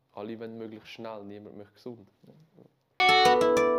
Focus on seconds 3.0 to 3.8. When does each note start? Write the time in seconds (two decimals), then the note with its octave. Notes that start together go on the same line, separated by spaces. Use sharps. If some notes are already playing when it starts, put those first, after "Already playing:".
Already playing: F#4 D5
3.09 A4
3.25 B3
3.41 E4
3.57 D5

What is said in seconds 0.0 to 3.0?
Alle wollen möglichst schnell, niemand möchte gesund.